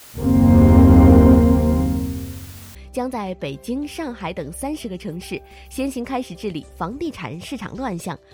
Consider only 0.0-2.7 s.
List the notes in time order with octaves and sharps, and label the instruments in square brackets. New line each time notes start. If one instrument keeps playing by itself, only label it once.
[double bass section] F#1 D#2 A#3 C4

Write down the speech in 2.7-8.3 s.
将在北京、上海等三十个城市先行开始治理房地产市场乱象，